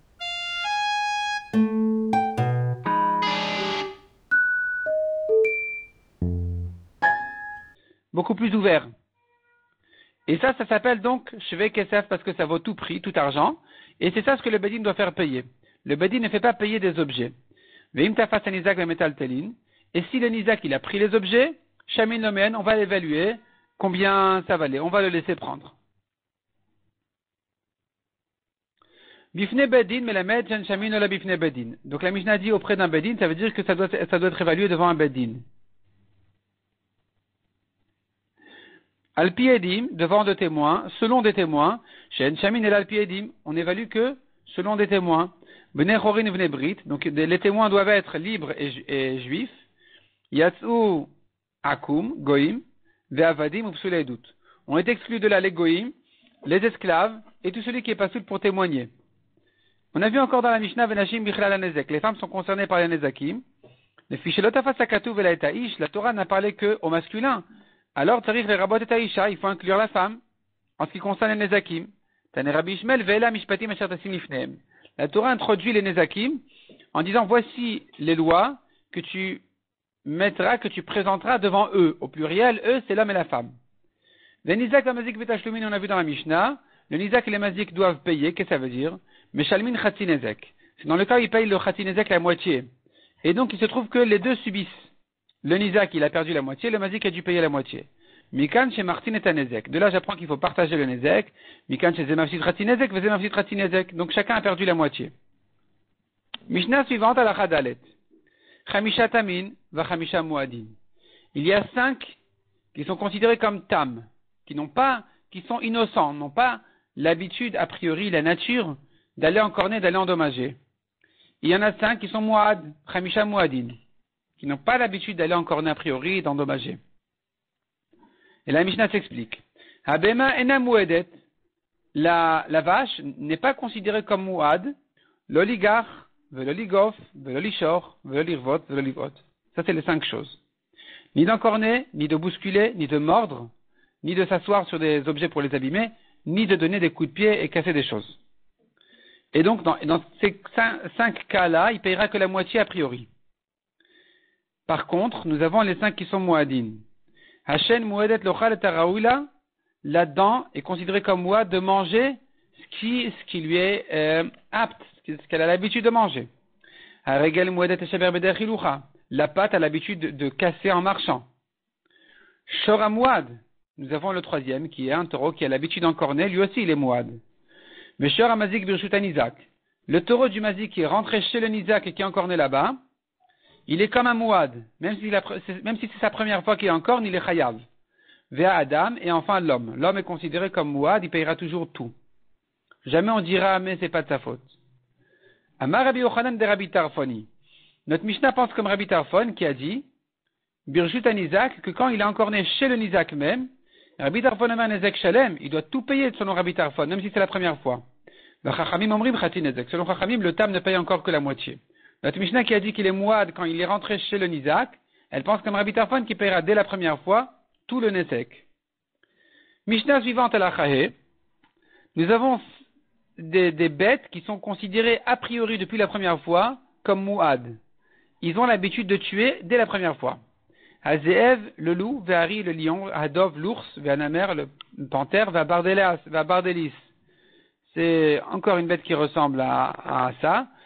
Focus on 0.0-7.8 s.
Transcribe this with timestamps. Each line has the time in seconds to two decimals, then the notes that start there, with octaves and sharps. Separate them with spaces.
0.19 F5
0.64 G#5
1.53 A3
2.13 G5
2.37 B2
2.86 F3 G#3 D#4 B5
3.23 D4 G#4
3.58 G4
4.31 F#6
4.86 D#5
5.29 A4
5.45 D7
6.22 F2
7.02 G#5 G#6 A6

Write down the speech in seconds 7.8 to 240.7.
beaucoup plus ouvert. Et ça, ça s'appelle donc Shve Kesef parce que ça vaut tout prix, tout argent. Et c'est ça ce que le Bedin doit faire payer. Le Bedin ne fait pas payer des objets. Et si le Nizak il a pris les objets, Shamin on va l'évaluer combien ça valait. On va le laisser prendre. Bifne Bedin, la Shamin la Bifne Bedin. Donc la Mishnah dit auprès d'un Bedin, ça veut dire que ça doit, être évalué devant un Bedin. Alpiedim, devant deux témoins, selon des témoins, chez Shamin et l'Alpiedim, on évalue que selon des témoins. Bnei Chorin et donc les témoins doivent être libres et, juifs. Yatsu Akum, Goim, Ve'avadim ou On est exclus de la les les esclaves et tout celui qui est pas pour témoigner. On a vu encore dans la Mishnah Venashim Bichlal Nezek. Les femmes sont concernées par les Nezakim. Les Fishelotafasakatu Velaitaïsh, la Torah n'a parlé que au masculin. Alors, tarif les rabot et taïcha, il faut inclure la femme. En ce qui concerne les nezakim, la Torah introduit les nezakim en disant voici les lois que tu mettras, que tu présenteras devant eux. Au pluriel, eux, c'est l'homme et la femme. Les nizak, la on a vu dans la Mishnah. Le nizak et les mazik doivent payer. Qu'est-ce que ça veut dire? Meshalmin nezek. C'est dans le cas où ils payent le nezek la moitié. Et donc, il se trouve que les deux subissent. Le Nizak, il a perdu la moitié, le Mazik a dû payer la moitié. Mikan chez Martin est un. De là, j'apprends qu'il faut partager le Nezek. Mikan chez Zemavsit Ratinezek, Zemavsit Ratinezek. Donc chacun a perdu la moitié. Mishnah suivante à la Chadalet. Chamisha Tamin, va Chamisha Muadin. Il y a cinq qui sont considérés comme Tam, qui n'ont pas, qui sont innocents, n'ont pas l'habitude, a priori, la nature, d'aller en cornet, d'aller endommager. Il y en a cinq qui sont Muad, Chamisha Muadin. qui n'ont pas l'habitude d'aller en corner a priori et d'endommager. Et la Mishnah s'explique. Habema enamouedet. La, la vache n'est pas considérée comme mouad, l'oligar, veloligof, velolishor, velolirvot, velolivot. Ça, c'est les cinq choses. Ni d'encorner, ni de bousculer, ni de mordre, ni de s'asseoir sur des objets pour les abîmer, ni de donner des coups de pied et casser des choses. Et donc, dans, ces cinq, cas-là, il payera que la moitié a priori. Par contre, nous avons les cinq qui sont muadines. Hashem muadet lochal et là-dedans est considéré comme moi de manger ce qui, lui est euh, apte, ce qu'elle a l'habitude de manger. La pâte a l'habitude de, de, casser en marchant. Shoramouad, nous avons le troisième qui est un taureau qui a l'habitude d'encorner, lui aussi il est mouad. Mais Shoramazik birshutan Nizak, le taureau du mazik qui est rentré chez le Nizak et qui est encorné là-bas, il est comme un mouad, même si, c'est sa première fois qu'il est encorne, il est chayav. Vers Adam et enfin l'homme. L'homme est considéré comme mouad, il payera toujours tout. Jamais on dira, mais c'est pas de sa faute. Amar Rabbi Yochanan de Rabbi. Notre Mishnah pense comme Rabbi Tarfon qui a dit, Birjut Nizak, que quand il est encore né chez le Nizak même, Rabbi Tarfon Nezek Shalem, il doit tout payer de son Rabbi Tarfon, même si c'est la première fois. Le Chachamim Omrim Nezek. Selon Chachamim, le Tam ne paye encore que la moitié. Notre Mishnah qui a dit qu'il est mouad quand il est rentré chez le Nizak, elle pense comme Rabbi Tarfon qui paiera dès la première fois tout le Nezek. Mishnah suivante à la Nous avons des, des, bêtes qui sont considérées a priori depuis la première fois comme mouad. Ils ont l'habitude de tuer dès la première fois. Hazeev, le loup, Vehari, le lion, Hadov, l'ours, Veanamer, le panthère, Vabardelis. C'est encore une bête qui ressemble à, à ça.